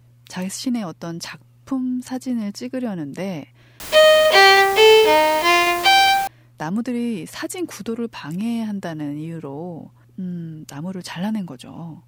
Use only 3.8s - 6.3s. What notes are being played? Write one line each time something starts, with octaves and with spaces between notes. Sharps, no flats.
D#5
G4
A4
D#4
F4
G5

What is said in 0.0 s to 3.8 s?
자신의 어떤 작품 사진을 찍으려는데